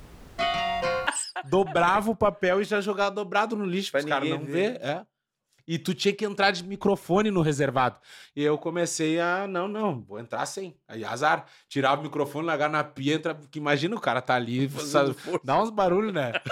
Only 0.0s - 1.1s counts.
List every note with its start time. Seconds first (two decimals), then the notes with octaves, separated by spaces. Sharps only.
0.39 F#4 D#5 F5 F#5
0.54 F#3 A#5
0.82 B2 F4 F#4 C5